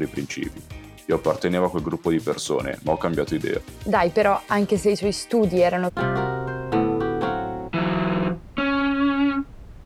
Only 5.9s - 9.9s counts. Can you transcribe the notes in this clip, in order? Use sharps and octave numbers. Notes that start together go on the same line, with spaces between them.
C3 G3 F4
F#4 A#4
C5
A2 D3 B3
F#4 G4
F#3 C4 F#4 F5
E3 F#3
C#4